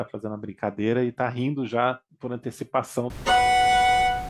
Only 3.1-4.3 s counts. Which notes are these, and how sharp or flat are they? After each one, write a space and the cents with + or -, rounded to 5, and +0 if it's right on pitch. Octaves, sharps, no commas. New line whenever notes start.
B4 +0 F#5 +0